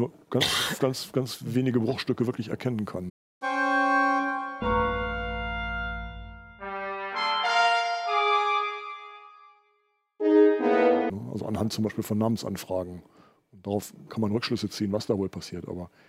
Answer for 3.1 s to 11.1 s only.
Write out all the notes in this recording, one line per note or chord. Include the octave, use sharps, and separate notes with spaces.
C#4 C5 G5 C#6
A1 F#2 A3 B4 F5 A#5 C#6
G3
G3 A#3 D4 G#4 A4 C6
A#4 F5
G#4 D6
D#4 G#4
A2 A#3 B3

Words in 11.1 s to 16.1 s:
Ne? Also anhand zum Beispiel von Namensanfragen. Und darauf kann man Rückschlüsse ziehen, was da wohl passiert. Aber